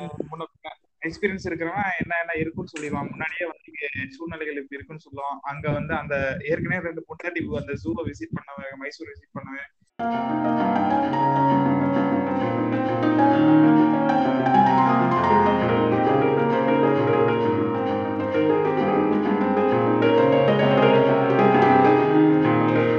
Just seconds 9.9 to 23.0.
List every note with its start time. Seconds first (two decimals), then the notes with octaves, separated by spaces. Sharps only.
9.99 A#3 F5
10.14 C3
10.29 D#4
10.44 A#3 D#5
10.60 G2 F5
10.75 D#4 G5
10.90 C#4 G#5
11.05 C#3
11.13 A#5
11.21 C#3
11.36 C#4 A#5
11.51 G2
11.66 G2
11.81 C#4
11.96 G2
12.12 G2
12.27 C4
12.41 A#2
12.57 D#4
12.72 C4
12.88 A#2
13.03 D#4
13.18 C#4 G#5
13.33 D#3
13.48 D#3
13.63 A#3
13.79 D#3
13.93 C#4
14.09 C4 G5
14.25 C3
14.40 C3
14.46 G5
14.54 G3 G#5
14.66 C3 A#5
14.78 C6
14.86 A#3 D#6
15.00 F3
15.11 F2 C6
15.24 A#5
15.30 G#3
15.46 C4 D#5
15.61 A#2
15.69 A#4
15.76 D#4
15.92 C4 G4
16.07 C#3 G#4
16.21 C#3 A#4
16.37 A#3 A#4
16.52 C#3 C5
16.67 D#4 A#4
16.83 C#4 G#4
16.98 A#2
17.07 A#4
17.13 A#2 G#4
17.28 C#4 A#4
17.44 G#2
17.58 G#2
17.74 C4
17.90 G#2
18.05 D#4
18.20 D#4 C5
18.34 D#3 A#4
18.50 D#3 G#4
18.65 C4 G4
18.77 G2 G4
18.88 G#4
18.96 D#4
19.11 G#3
19.26 G2
19.41 C4
19.56 C4 G#4
19.72 A#2
19.86 D#4
20.02 C#4 A#4
20.17 C#3 C5
20.32 C#3 C#5
20.48 G#3 D#5
20.59 C3 C#5
20.71 C5
20.77 C4 G#4 A#4
20.94 C#4
21.09 C3
21.24 C3
21.30 G4
21.39 G3 G#4
21.54 G2
21.62 G4
21.70 C4
21.84 D#4 G#4
22.00 D#3
22.15 D#3
22.30 C4
22.45 A#2
22.60 D#4
22.68 C5
22.75 D#4 A#4